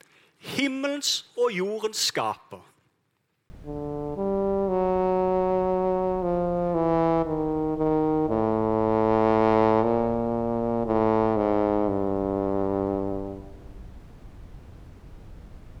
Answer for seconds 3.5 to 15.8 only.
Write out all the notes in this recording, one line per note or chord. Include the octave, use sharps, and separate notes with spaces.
D3
G3
F#3
F3
E3
D#3
D#3
A2
A#2
A2
G#2
G2